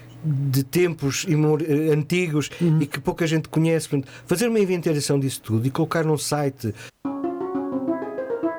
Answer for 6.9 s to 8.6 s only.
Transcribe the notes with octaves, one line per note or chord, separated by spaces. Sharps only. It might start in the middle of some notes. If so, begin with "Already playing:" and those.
C#4
F4
F#4
C#4
C4
E4
G#4
C5
A#4
E4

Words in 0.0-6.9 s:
de tempos eh, antigos e que pouca gente conhece. Portanto, fazer uma inventarização disso tudo e colocar num site,